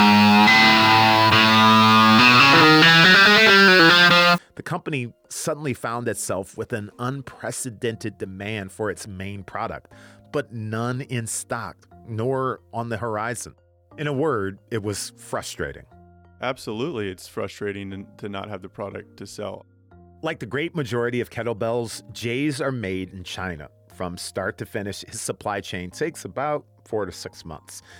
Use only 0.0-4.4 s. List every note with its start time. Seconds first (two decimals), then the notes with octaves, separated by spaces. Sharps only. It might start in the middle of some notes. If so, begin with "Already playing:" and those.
Already playing: G#2
0.47 A2
1.32 A2
2.18 B2
2.40 C#3
2.53 E3
2.61 D#3
2.82 E3
3.04 F#3
3.14 G3
3.25 G#3
3.36 A3
3.47 G3
3.68 F#3
3.79 E3
3.90 F3
4.11 F3